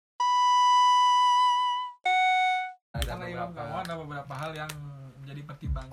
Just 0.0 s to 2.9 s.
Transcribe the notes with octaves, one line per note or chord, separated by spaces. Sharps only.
B5
F#5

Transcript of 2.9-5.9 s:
ada Karena Imam beberapa- gak mau ada beberapa hal yang menjadi pertimbangan.